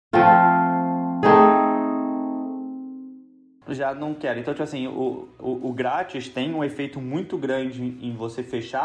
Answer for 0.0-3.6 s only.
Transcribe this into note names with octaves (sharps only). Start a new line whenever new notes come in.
F3 A3 C4 F4
A3 C4 D#4 G#4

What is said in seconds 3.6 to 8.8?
Já não quero. Então, tipo assim, o, o, o grátis tem um efeito muito grande em você fechar